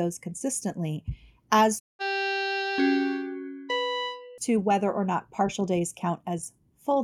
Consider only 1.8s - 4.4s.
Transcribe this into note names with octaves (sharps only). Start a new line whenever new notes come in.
G4
C#4 F#4
B4 B5